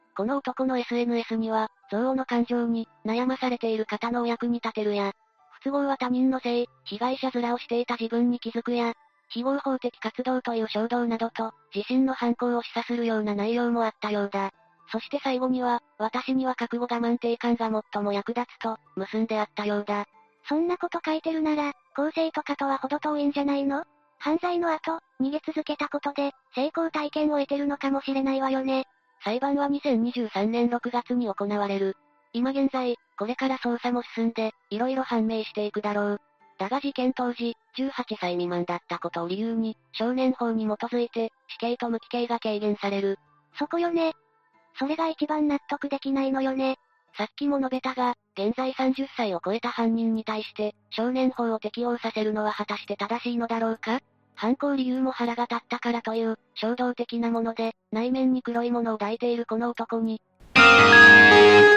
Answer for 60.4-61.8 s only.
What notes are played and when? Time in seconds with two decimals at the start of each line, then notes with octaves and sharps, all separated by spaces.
60.56 F#2 A#3 C4 F5 D#6
60.78 G#2
60.93 G#6
61.31 G#4